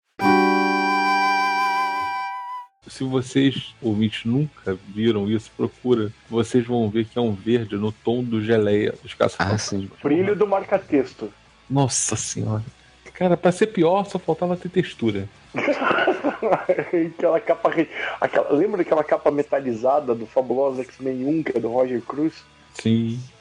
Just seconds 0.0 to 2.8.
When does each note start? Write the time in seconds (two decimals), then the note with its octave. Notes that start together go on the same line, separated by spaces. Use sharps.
0.21 G3 D4 F#4 G5 B5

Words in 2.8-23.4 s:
Se vocês, ouvintes, nunca viram isso, procura. Vocês vão ver que é um verde no tom do geleia dos caça Ah, sim. Brilho do marca-texto. Nossa senhora. Cara, pra ser pior, só faltava ter textura. aquela capa. Aquela, lembra daquela capa metalizada do fabuloso X-Men 1, que é do Roger Cruz? Sim.